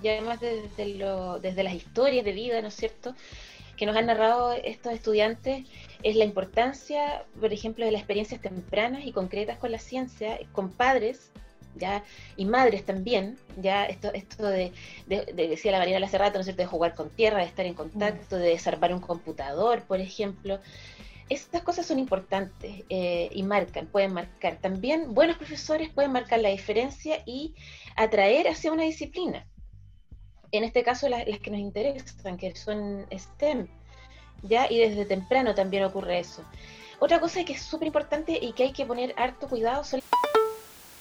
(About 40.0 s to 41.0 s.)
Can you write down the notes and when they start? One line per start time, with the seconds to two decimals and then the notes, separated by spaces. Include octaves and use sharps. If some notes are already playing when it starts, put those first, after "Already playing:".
40.13 B5
40.24 D5
40.35 A4